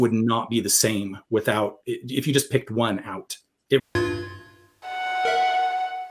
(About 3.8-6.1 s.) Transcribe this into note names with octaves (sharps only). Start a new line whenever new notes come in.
G2 F4 G#6
F#5
A#4 E5